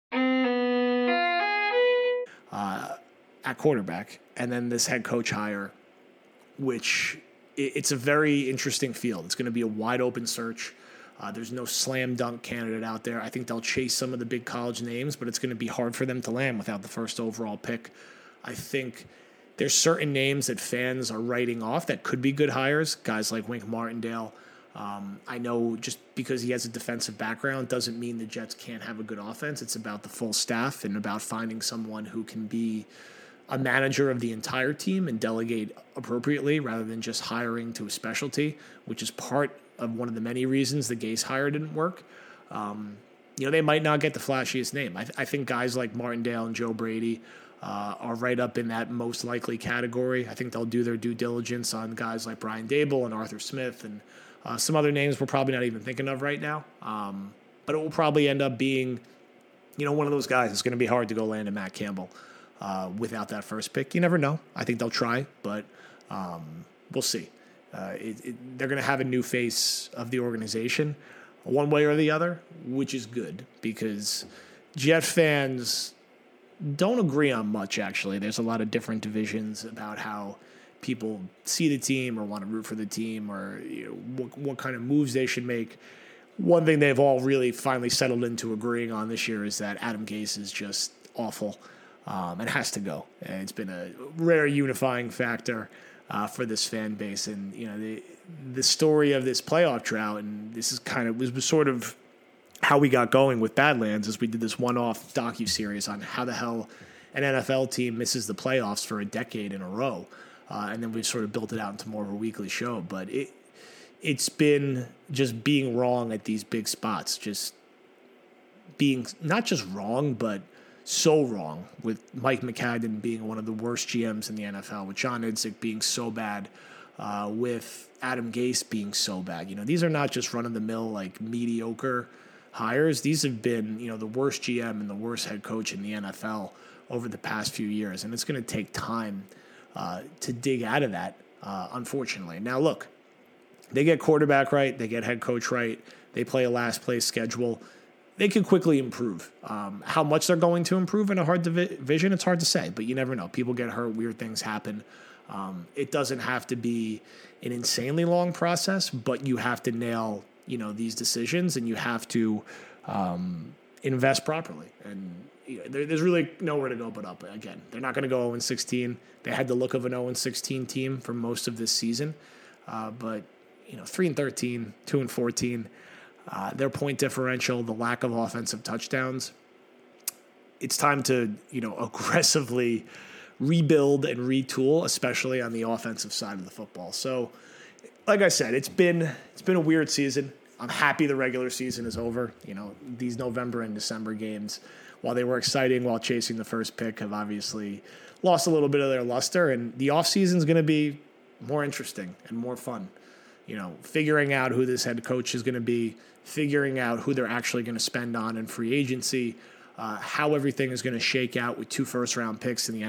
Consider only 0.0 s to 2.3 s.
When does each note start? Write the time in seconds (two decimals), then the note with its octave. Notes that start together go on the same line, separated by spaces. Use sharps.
0.12 C4
0.44 B3
1.08 F4
1.40 G#4
1.72 B4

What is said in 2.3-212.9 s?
uh, at quarterback. And then this head coach hire, which it's a very interesting field. It's going to be a wide open search. Uh, there's no slam dunk candidate out there. I think they'll chase some of the big college names, but it's going to be hard for them to land without the first overall pick. I think there's certain names that fans are writing off that could be good hires. Guys like Wink Martindale, um, I know just because he has a defensive background doesn't mean the Jets can't have a good offense. It's about the full staff and about finding someone who can be a manager of the entire team and delegate appropriately rather than just hiring to a specialty, which is part of one of the many reasons the Gase hire didn't work. Um, you know, they might not get the flashiest name. I, th- I think guys like Martindale and Joe Brady uh, are right up in that most likely category. I think they'll do their due diligence on guys like Brian Daboll and Arthur Smith and Uh, some other names we're probably not even thinking of right now. Um, but it will probably end up being, you know, one of those guys. It's going to be hard to go land a Matt Campbell uh, without that first pick. You never know. I think they'll try, but um, we'll see. Uh, it, it, they're going to have a new face of the organization, one way or the other, which is good because Jet fans don't agree on much. Actually, there's a lot of different divisions about how people see the team or want to root for the team or you know, what, what kind of moves they should make. One thing they've all really finally settled into agreeing on this year is that Adam Gase is just awful um, and has to go. And it's been a rare unifying factor uh, for this fan base. And you know the the story of this playoff drought, and this is kind of was sort of how we got going with Badlands, as we did this one-off docu series on how the hell an NFL team misses the playoffs for a decade in a row, uh, and then we've sort of built it out into more of a weekly show. But it it's been just being wrong at these big spots, just being not just wrong, but so wrong with Mike Maccagnan being one of the worst GMs in the NFL, with John Idzik being so bad, uh, with Adam Gase being so bad. You know, these are not just run of the mill, like mediocre hires. These have been, you know, the worst GM and the worst head coach in the NFL over the past few years. And it's going to take time uh, to dig out of that, uh, unfortunately. Now, look, they get quarterback right, they get head coach right, they play a last place schedule. They could quickly improve. Um, how much they're going to improve in a hard division, it's hard to say, but you never know. People get hurt, weird things happen. Um, it doesn't have to be an insanely long process, but you have to nail, you know, these decisions, and you have to um, invest properly. And there's really nowhere to go but up. Again, they're not going to go 0 16. They had the look of an 0 16 team for most of this season, uh, but you know, three and 13, two and 14. Uh, their point differential, the lack of offensive touchdowns. It's time to you know aggressively rebuild and retool, especially on the offensive side of the football. So, like I said, it's been it's been a weird season. I'm happy the regular season is over. You know, these November and December games, while they were exciting while chasing the first pick, have obviously lost a little bit of their luster. And the offseason is going to be more interesting and more fun. You know, figuring out who this head coach is going to be, figuring out who they're actually going to spend on in free agency, uh, how everything is going to shake out with two first round picks in the